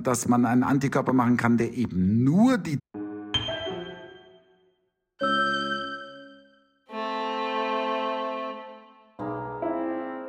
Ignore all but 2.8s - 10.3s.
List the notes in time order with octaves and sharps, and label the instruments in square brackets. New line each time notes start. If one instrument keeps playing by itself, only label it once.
[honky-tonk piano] G#2
[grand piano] G7
[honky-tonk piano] E5 G6
F3 F#4
[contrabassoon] C#2 [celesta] C#5 E6 [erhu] G6
[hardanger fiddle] A3 C4
[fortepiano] B1 [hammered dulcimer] G#3 A#3 D4
[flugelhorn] C4 [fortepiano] E4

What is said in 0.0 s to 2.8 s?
dass man einen Antikörper machen kann, der eben nur die